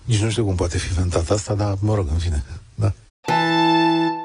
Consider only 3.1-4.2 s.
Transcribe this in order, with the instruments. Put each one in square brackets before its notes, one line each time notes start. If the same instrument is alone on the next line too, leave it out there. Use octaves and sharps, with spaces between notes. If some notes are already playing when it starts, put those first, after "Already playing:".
[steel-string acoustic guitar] E3 [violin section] A5